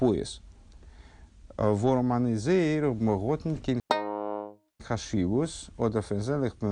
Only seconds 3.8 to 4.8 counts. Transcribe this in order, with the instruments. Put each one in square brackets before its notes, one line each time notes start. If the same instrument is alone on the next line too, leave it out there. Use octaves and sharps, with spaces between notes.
[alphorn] G#2 [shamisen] D#4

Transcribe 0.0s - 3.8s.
пояс. Ворманизейр моготнкин